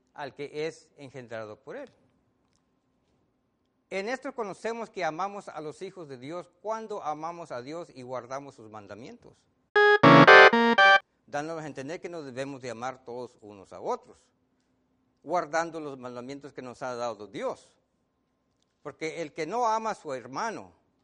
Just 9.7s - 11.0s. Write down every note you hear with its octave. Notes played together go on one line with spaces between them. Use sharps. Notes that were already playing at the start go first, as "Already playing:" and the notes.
G#4
C#3 E3 A#3 C#4 D4
G4 A4 C5 D5 D#5 F#5
A#3
D5 G5